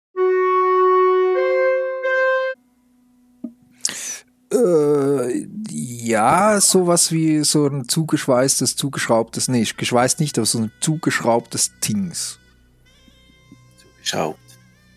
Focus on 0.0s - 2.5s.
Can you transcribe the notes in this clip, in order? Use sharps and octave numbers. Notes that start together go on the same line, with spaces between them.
F#4
C5
C5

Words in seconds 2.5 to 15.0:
Äh, ja, sowas wie so ein zugeschweißtes, zugeschraubtes, nee, geschweißt nicht, aber so ein zugeschraubtes Dings. Schau.